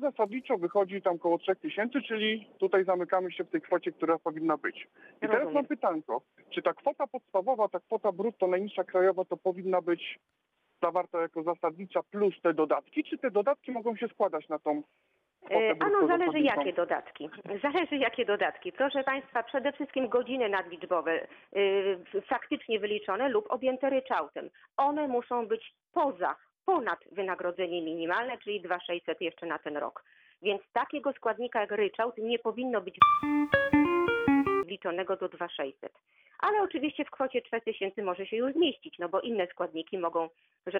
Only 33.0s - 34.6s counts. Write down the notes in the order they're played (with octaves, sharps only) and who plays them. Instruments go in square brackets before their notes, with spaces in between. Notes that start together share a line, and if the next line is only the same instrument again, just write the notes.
[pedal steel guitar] D6
D4
C#5
D4
F4
A#4
C#4
G4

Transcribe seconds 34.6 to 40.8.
wliczonego do 2600. Ale oczywiście w kwocie 3000 może się już zmieścić, no bo inne składniki mogą, że